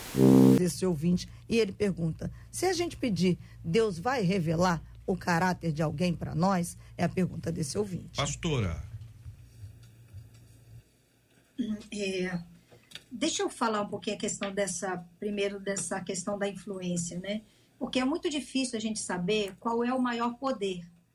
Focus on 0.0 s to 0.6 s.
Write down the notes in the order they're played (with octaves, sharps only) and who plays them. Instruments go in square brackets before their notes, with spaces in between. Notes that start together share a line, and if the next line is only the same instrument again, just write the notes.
[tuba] C2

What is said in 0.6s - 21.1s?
esse ouvinte, e ele pergunta: se a gente pedir, Deus vai revelar o caráter de alguém para nós? É a pergunta desse ouvinte. Pastora. É, deixa eu falar um pouquinho a questão dessa, primeiro dessa questão da influência, né? Porque é muito difícil a gente saber qual é o maior poder.